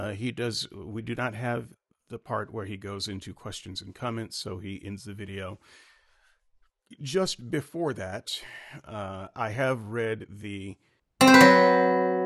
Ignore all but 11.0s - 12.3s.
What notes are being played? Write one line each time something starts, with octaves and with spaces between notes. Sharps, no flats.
C4
C5
B4
F#3